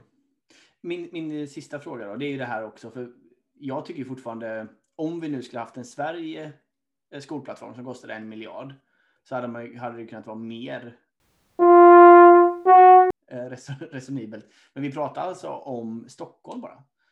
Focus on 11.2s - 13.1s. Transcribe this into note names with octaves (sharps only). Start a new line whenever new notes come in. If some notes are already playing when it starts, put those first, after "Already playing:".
F4
F#4